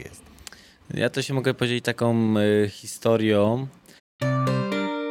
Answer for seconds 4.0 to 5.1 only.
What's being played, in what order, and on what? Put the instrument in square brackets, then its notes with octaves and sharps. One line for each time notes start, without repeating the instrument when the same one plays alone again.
[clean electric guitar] C3 [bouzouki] D5
[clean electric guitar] G3 [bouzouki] C5
[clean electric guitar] D4 [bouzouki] A#4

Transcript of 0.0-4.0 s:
jest. Ja to się mogę podzielić taką y, historią,